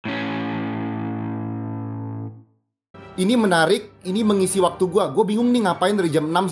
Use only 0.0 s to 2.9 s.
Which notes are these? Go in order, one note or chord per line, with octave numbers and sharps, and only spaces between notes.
A2 C#4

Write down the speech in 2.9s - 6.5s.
Ini menarik, ini mengisi waktu gua. Gue bingung nih ngapain dari jam 6